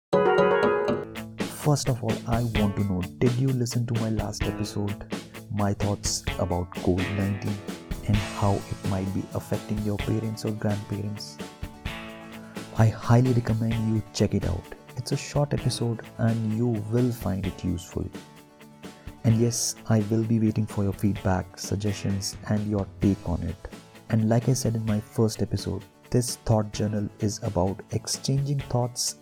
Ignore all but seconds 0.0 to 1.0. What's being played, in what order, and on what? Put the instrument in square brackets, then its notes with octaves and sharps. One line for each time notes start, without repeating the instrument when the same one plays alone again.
[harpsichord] F#3 [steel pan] G#4 B4
[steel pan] F#4 A#4
[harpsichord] F#3 [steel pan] G#4 B4
[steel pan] A#4 C#5
[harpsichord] A#2 [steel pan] G#4 B4
[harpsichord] A#2